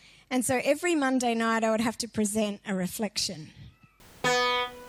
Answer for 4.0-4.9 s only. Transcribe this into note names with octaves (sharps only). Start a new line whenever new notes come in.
B3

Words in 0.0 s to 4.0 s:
And so every Monday night, I would have to present a reflection.